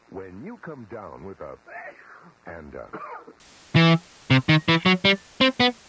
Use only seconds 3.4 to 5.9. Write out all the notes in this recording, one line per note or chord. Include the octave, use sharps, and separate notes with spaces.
E3
C3
D#3
E3
F#3
G3
C4
B3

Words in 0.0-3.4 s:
When you come down with a and uh,